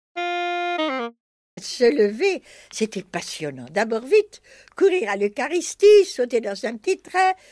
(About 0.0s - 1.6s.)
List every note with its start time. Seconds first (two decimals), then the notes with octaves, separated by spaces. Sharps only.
0.17 F4
0.78 D#4
0.89 C4
0.99 A#3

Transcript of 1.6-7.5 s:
se lever, c'était passionnant. D'abord vite, courir à l'Eucharistie, sauter dans un petit train,